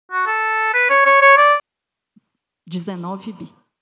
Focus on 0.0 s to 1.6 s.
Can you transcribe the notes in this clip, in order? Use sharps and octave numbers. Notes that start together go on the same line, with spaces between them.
F#4
A4
B4
C#5
C#5
C#5
D5